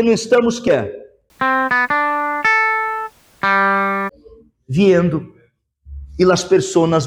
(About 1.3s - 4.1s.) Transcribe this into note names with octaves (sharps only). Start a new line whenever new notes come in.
C4
B3
D4
A4
G3